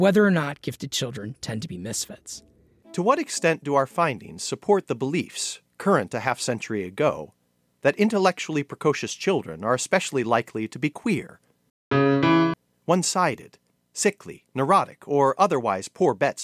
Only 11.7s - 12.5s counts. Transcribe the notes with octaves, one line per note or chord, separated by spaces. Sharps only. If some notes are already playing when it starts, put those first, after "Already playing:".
C#3
E3